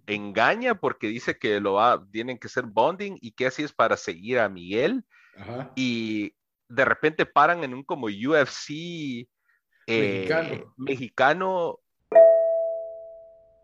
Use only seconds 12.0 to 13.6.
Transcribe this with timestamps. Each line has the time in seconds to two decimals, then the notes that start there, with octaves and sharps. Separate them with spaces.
12.12 A4 C5 E5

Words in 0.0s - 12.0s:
engaña porque dice que lo va, tienen que ser bonding y que así es para seguir a Miguel. Y de repente paran en un como UFC eh, mexicano.